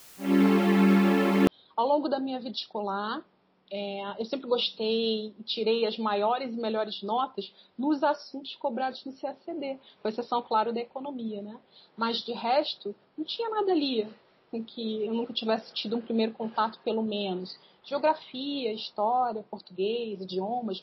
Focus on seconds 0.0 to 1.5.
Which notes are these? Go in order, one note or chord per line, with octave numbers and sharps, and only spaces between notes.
G3 C#4 F4 A4